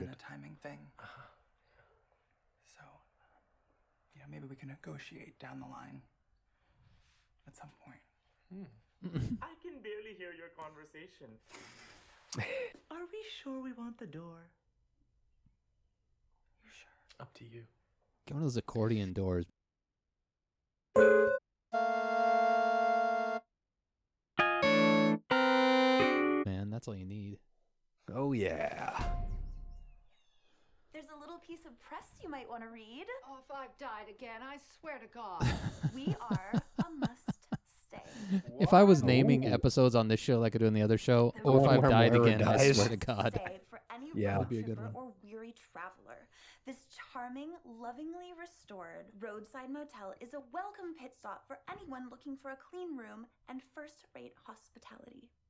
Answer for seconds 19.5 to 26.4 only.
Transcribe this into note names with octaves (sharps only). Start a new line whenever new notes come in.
A3 G#4 C5 C#5 F#6
A3 A#3 F5
F4 D#5 G#5
E3 A3 D4 C#5
C4 B4 A#5 F6
D4 F#4 G#4